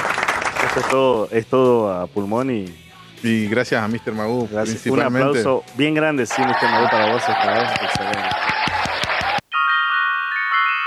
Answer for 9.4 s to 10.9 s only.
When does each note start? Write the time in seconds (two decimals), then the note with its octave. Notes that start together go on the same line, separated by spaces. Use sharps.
9.52 C#6 D#6 F6 A#6 D#7 G7
9.68 G6 A#6 G7
9.90 D6 F#6 A#6
10.32 A6 C#7
10.51 C#6 E6 F#6 C7 G7
10.66 D#7 E7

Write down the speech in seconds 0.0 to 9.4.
esto es todo, es todo a pulmón y Y gracias a Mr. Magoo. Un aplauso bien grande, sí, Mr. Magu, para vos esta vez. Excelente.